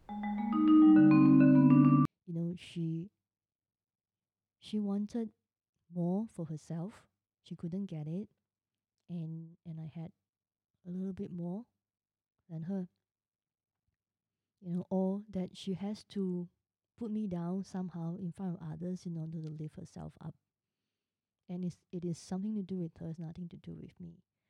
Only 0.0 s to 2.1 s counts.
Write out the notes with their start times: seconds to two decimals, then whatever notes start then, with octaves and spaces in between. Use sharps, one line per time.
0.09 G#3
0.23 G#3
0.38 A#3
0.53 D#4
0.68 D#4
0.82 G3
0.96 D3
1.11 C4
1.26 C4
1.41 D3
1.55 B3
1.70 D4
1.85 D4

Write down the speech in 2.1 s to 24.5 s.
you know she she wanted more for herself she couldn't get it and and i had a little bit more than her. You know or that she has to put me down somehow in front of others in order to lift herself up. And it's, it is something to do with her it's nothing to do with me.